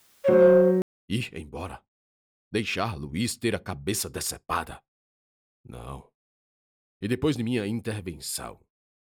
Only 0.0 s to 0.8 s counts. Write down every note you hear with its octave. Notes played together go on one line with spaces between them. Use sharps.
C#5
F#3 C5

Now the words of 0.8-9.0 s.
Ir embora? Deixar Luiz ter a cabeça decepada? Não. E depois de minha intervenção,